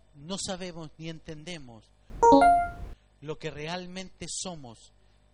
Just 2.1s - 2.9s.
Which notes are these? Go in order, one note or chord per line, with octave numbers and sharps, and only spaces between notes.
A#4
C#4
F5